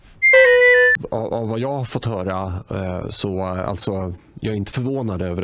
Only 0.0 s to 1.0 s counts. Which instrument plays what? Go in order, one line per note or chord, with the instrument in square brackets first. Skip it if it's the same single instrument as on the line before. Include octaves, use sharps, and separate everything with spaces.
[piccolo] C7
[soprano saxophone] C5 [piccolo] B6
[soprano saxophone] B4 [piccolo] A#6
[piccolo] B6
A6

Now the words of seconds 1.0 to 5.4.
av, av vad jag har fått höra eh, så alltså jag är inte förvånad över